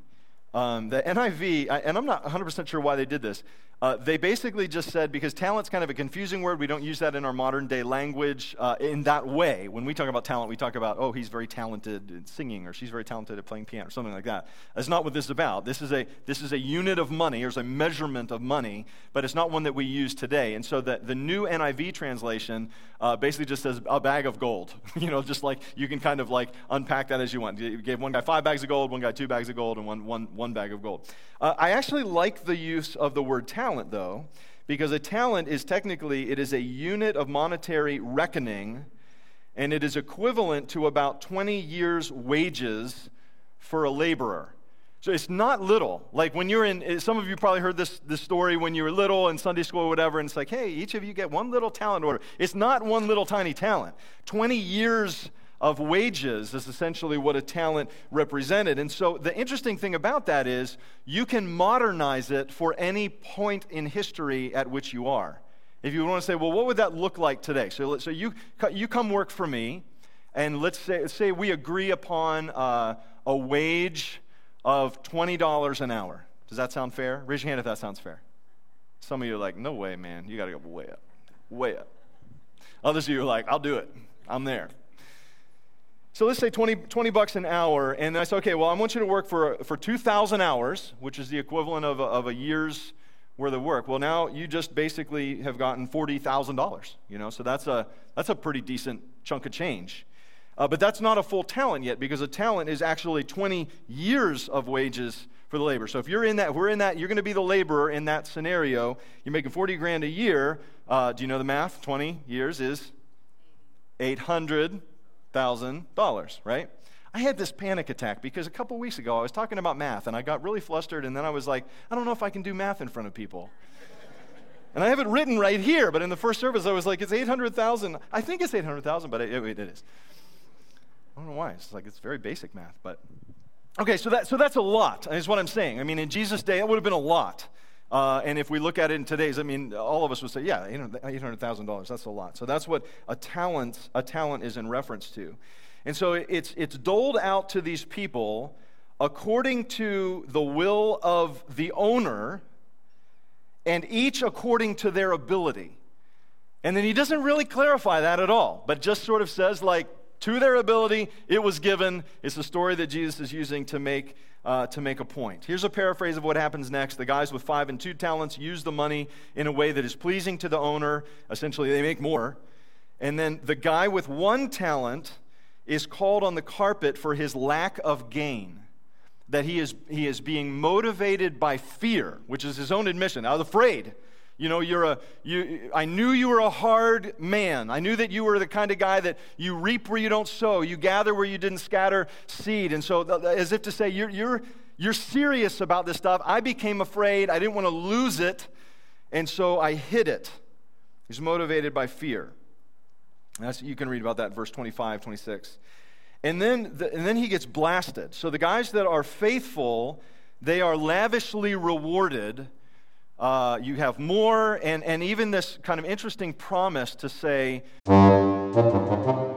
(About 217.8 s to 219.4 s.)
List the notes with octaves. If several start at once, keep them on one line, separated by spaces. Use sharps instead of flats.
G2
A#2
G2
G#2
C3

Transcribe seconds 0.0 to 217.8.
um, the NIV, and I'm not 100% sure why they did this, uh, they basically just said because talent's kind of a confusing word, we don't use that in our modern day language uh, in that way. When we talk about talent, we talk about, oh, he's very talented at singing or she's very talented at playing piano or something like that. That's not what this is about. This is a, this is a unit of money, or a measurement of money, but it's not one that we use today. And so the, the new NIV translation uh, basically just says a bag of gold. you know, just like you can kind of like unpack that as you want. You gave one guy five bags of gold, one guy two bags of gold, and one, one, one bag of gold. Uh, I actually like the use of the word talent though, because a talent is technically it is a unit of monetary reckoning, and it is equivalent to about 20 years' wages for a laborer. So it's not little. Like when you're in, some of you probably heard this, this story when you were little in Sunday school or whatever, and it's like, hey, each of you get one little talent order. It's not one little tiny talent. 20 years of wages is essentially what a talent represented. And so the interesting thing about that is you can modernize it for any point in history at which you are. If you want to say, well, what would that look like today? So, so you, you come work for me, and let's say, say we agree upon uh, a wage of $20 an hour. Does that sound fair? Raise your hand if that sounds fair. Some of you are like, no way, man. You got to go way up. Way up. Others of you are like, I'll do it. I'm there. So let's say 20, 20 bucks an hour, and I say, okay, well, I want you to work for, for 2,000 hours, which is the equivalent of a, of a year's worth of work. Well, now you just basically have gotten $40,000, you know, so that's a, that's a pretty decent chunk of change. Uh, but that's not a full talent yet because a talent is actually 20 years of wages for the labor. So if you're in that, we're in that, you're going to be the laborer in that scenario. You're making 40 grand a year. Uh, do you know the math? 20 years is $800,000, right? I had this panic attack because a couple weeks ago I was talking about math and I got really flustered and then I was like, I don't know if I can do math in front of people. and I have it written right here, but in the first service I was like, it's 800,000. I think it's 800,000, but it, it is. I don't know why. It's like it's very basic math, but okay. So that so that's a lot. Is what I'm saying. I mean, in Jesus' day, it would have been a lot. Uh, and if we look at it in today's, I mean, all of us would say, yeah, $800,000, that's a lot. So that's what a talent, a talent is in reference to. And so it's, it's doled out to these people according to the will of the owner, and each according to their ability. And then he doesn't really clarify that at all, but just sort of says, like, to their ability, it was given. It's the story that Jesus is using to make, uh, to make a point. Here's a paraphrase of what happens next. The guys with five and two talents use the money in a way that is pleasing to the owner. Essentially, they make more. And then the guy with one talent is called on the carpet for his lack of gain. That he is, he is being motivated by fear, which is his own admission. I was afraid. You know, you're a, you, I knew you were a hard man. I knew that you were the kind of guy that you reap where you don't sow, you gather where you didn't scatter seed. And so, as if to say, you're, you're, you're serious about this stuff. I became afraid. I didn't want to lose it. And so I hid it. He's motivated by fear. That's, you can read about that verse 25, 26. And then, the, and then he gets blasted. So the guys that are faithful, they are lavishly rewarded uh, you have more, and, and even this kind of interesting promise to say,